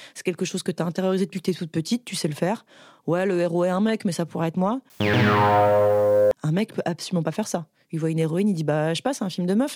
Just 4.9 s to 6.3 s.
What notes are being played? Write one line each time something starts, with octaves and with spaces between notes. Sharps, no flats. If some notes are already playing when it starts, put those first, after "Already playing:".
G#2
B2
G#2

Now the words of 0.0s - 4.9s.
c'est quelque chose que t'as intériorisé depuis que t'es toute petite, tu sais le faire. Ouais, le héros est un mec, mais ça pourrait être moi.